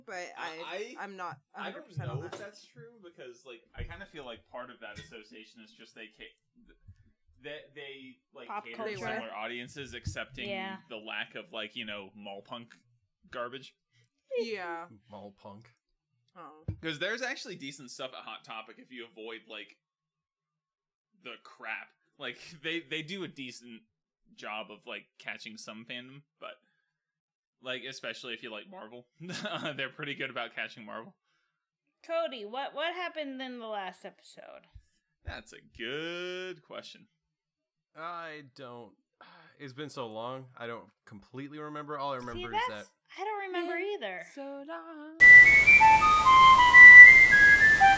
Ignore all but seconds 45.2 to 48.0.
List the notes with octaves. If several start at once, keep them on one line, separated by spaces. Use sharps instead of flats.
B6
C#7
D7
A5
D#6
C6
B5
B6
C7
G#6
A6
G5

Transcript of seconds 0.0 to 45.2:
But I, I- I am not. 100% I don't know on if that's true because like I kind of feel like part of that association is just they ca- that they like Pop cater culture. to similar audiences, accepting Yeah. the lack of like you know mall punk garbage. Yeah. Mall punk. Oh. Because there's actually decent stuff at Hot Topic if you avoid like the crap. Like they they do a decent job of like catching some fandom, but like especially if you like Marvel, they're pretty good about catching Marvel. Cody, what what happened in the last episode? That's a good question. I don't. It's been so long. I don't completely remember. All I remember See, is that I don't remember either. So long.